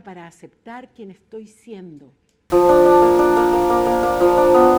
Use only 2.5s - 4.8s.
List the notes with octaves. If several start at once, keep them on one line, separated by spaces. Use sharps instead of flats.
F3
D4
D4
A#3
D4
A#3
A#3
A#3
A#3
A#3
F3
D4
B3